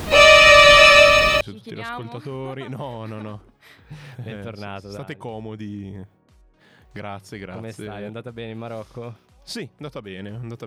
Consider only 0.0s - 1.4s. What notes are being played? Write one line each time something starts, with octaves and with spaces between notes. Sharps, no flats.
D5 D#5 E6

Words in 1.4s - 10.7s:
ciao a tutti gli ascoltatori. No, no, no. Bentornato, Eh, state comodi. Grazie, grazie. Come stai? È andata bene in Marocco? Sì, è andata bene, è andata